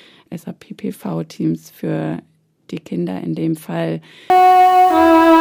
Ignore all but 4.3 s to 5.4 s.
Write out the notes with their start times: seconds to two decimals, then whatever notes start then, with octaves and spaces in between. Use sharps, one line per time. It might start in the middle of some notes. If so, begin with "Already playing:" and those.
Already playing: F#4
4.93 E4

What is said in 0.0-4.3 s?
SAPPV-Teams für die Kinder in dem Fall,